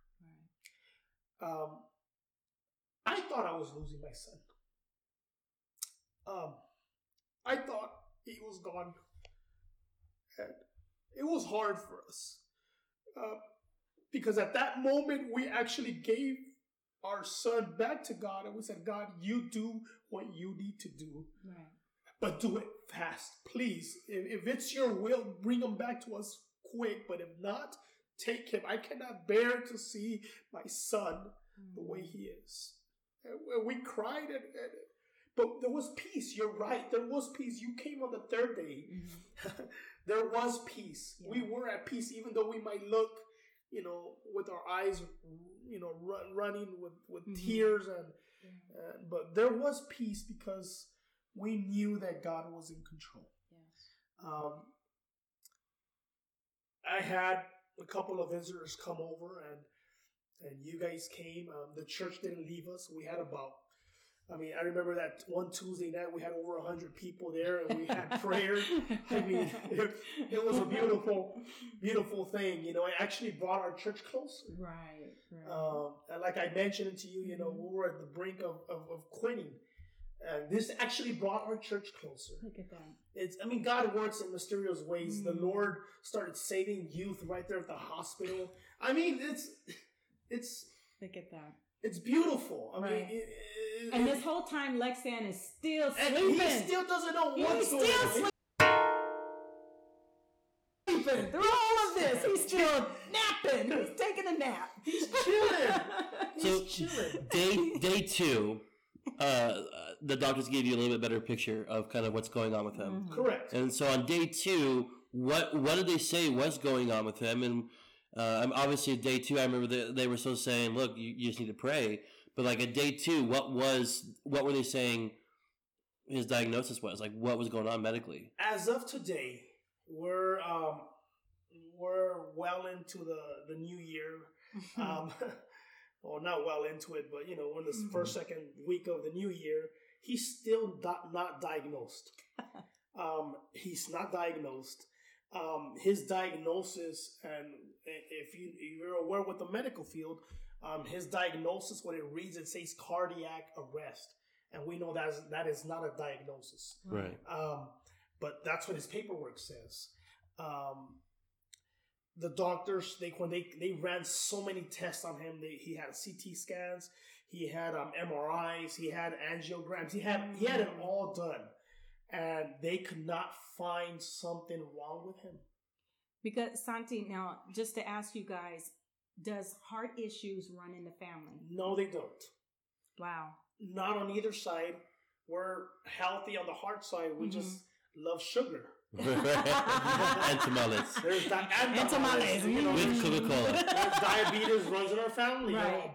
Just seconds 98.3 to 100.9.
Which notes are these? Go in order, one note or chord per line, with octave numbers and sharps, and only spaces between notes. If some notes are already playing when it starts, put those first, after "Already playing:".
D#4 F4 F#4 A4 A#4 E5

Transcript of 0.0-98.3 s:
Right. Um, I thought I was losing my son. Um, I thought he was gone. And it was hard for us. Uh, because at that moment, we actually gave our son back to God and we said, God, you do what you need to do, Right. but do it fast, please. If, if it's your will, bring him back to us quick. But if not, take him. I cannot bear to see my son the way he is. And we cried, and, and, but there was peace. You're right. There was peace. You came on the third day. Mhm. there was peace. Yeah. We were at peace, even though we might look, you know, with our eyes, you know, run, running with with Mhm. tears, and uh, but there was peace because we knew that God was in control. Yes. Um, I had a couple of visitors come over, and and you guys came. Um, the church didn't leave us. We had about, I mean, I remember that one Tuesday night we had over hundred people there, and we had prayer. I mean, it, it was a beautiful, beautiful thing. You know, it actually brought our church closer. Right. Right. Um, and like I mentioned to you, you know, we were at the brink of, of, of quitting. And this actually brought our church closer. Look at that. It's, I mean, God works in mysterious ways. The Mm. Lord started saving youth right there at the hospital. I mean, it's, it's, Look at that. It's beautiful. I Right. mean, it, it, And it- this whole time, Lexand is still and sleeping. he still doesn't know He's what's still going on.